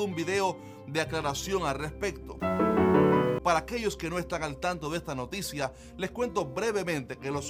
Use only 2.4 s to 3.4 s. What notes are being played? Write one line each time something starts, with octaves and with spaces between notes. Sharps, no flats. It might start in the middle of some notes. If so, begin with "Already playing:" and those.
F#2 E5
A3 E4
F#2 F#4
D3 B4
B2 B4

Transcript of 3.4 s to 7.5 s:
Para aquellos que no están al tanto de esta noticia, les cuento brevemente que los